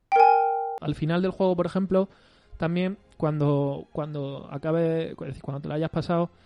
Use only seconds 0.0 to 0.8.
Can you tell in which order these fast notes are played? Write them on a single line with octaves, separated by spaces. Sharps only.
G5 A#4 G#5